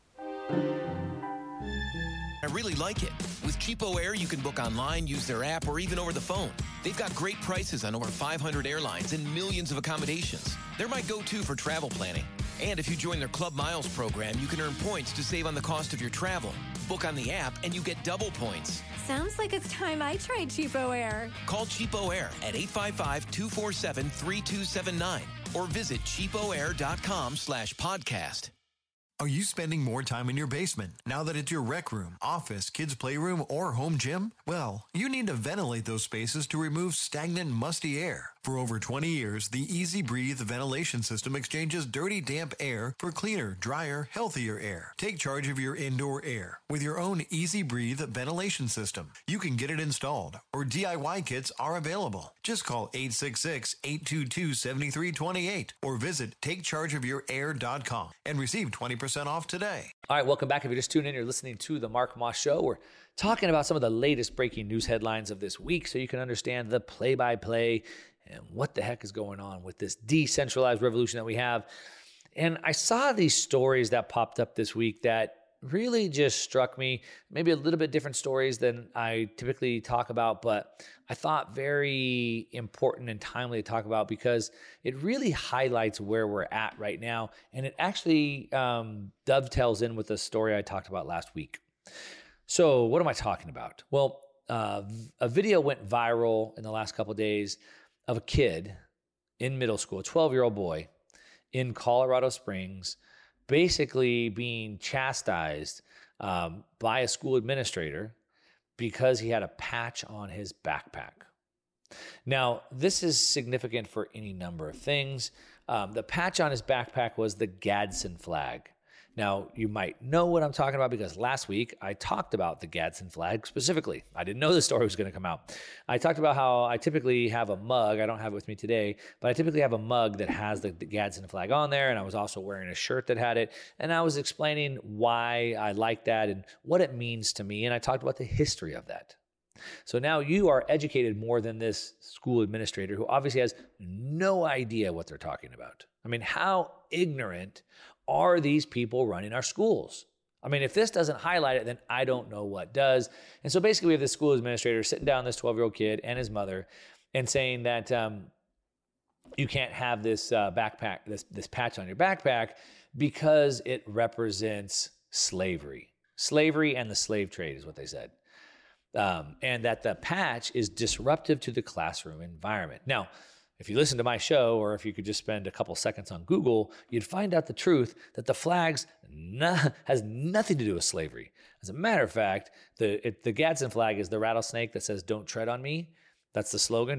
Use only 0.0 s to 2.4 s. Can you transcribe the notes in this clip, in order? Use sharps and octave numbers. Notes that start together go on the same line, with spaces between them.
D#4 G4 C5 G5
D3 F3
F#2 C3 E3
G5 B5
C2 G#3 G#5 A5 A6
C2 E3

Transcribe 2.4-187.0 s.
I really like it. With CheapOair, you can book online, use their app, or even over the phone. They've got great prices on over 500 airlines and millions of accommodations. They're my go to for travel planning. And if you join their Club Miles program, you can earn points to save on the cost of your travel. Book on the app and you get double points. Sounds like it's time I tried CheapOair. Call CheapOair at 855-247-3279 or visit cheapoair.com slash podcast. Are you spending more time in your basement now that it's your rec room, office, kids' playroom, or home gym? Well, you need to ventilate those spaces to remove stagnant, musty air. For over 20 years, the EZ Breathe ventilation system exchanges dirty, damp air for cleaner, drier, healthier air. Take charge of your indoor air with your own EZ Breathe ventilation system. You can get it installed, or DIY kits are available. Just call 866 822 7328 or visit takechargeofyourair.com and receive 20% off today. All right, welcome back. If you're just tuning in, you're listening to the Mark Moss Show. We're talking about some of the latest breaking news headlines of this week so you can understand the play by play and what the heck is going on with this decentralized revolution that we have. And I saw these stories that popped up this week that really just struck me. Maybe a little bit different stories than I typically talk about, but I thought very important and timely to talk about because it really highlights where we're at right now. And it actually um, dovetails in with the story I talked about last week. So, what am I talking about? Well, uh, a video went viral in the last couple days of a kid in middle school, a 12 year old boy in Colorado Springs, basically being chastised um, by a school administrator because he had a patch on his backpack. Now, this is significant for any number of things. Um, the patch on his backpack was the Gadsden flag. Now, you might know what I'm talking about because last week I talked about the Gadsden flag specifically. I didn't know the story was going to come out. I talked about how I typically have a mug. I don't have it with me today, but I typically have a mug that has the, the Gadsden flag on there. And I was also wearing a shirt that had it. And I was explaining why I like that and what it means to me. And I talked about the history of that. So now you are educated more than this school administrator who obviously has no idea what they're talking about. I mean, how ignorant are these people running our schools? I mean, if this doesn't highlight it, then I don't know what does. And so basically, we have this school administrator sitting down this 12 year old kid and his mother and saying that um, you can't have this uh, backpack, this, this patch on your backpack because it represents slavery. Slavery and the slave trade is what they said um, and that the patch is disruptive to the classroom environment. Now, if you listen to my show, or if you could just spend a couple seconds on Google, you'd find out the truth that the flags has nothing to do with slavery. As a matter of fact, the it, the Gadsden flag is the rattlesnake that says "Don't tread on me." That's the slogan,